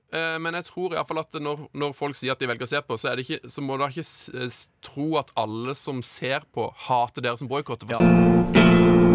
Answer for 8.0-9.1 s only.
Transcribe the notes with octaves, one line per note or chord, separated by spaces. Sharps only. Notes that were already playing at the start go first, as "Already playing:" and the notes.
Already playing: A#2 F3 A3
A#2 F3 A3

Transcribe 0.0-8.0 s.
eh, men jeg tror i hvert fall at når, når folk sier at de velger å se på, så, er det ikke, så må du ikke s- tro at alle som ser på, hater dere som boikotter, for Ja.